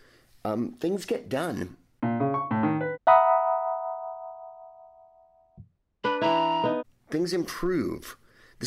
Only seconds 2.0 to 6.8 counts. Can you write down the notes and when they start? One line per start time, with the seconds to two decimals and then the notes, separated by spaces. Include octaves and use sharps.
2.03 A#2
2.20 C#3
2.34 C#6
2.51 A2
2.63 D#3
2.81 B4
3.07 E5 F#5 A#5 B5 D#6
6.04 D4 B4 B5
6.21 E3 E4 A#5
6.64 B3 D#4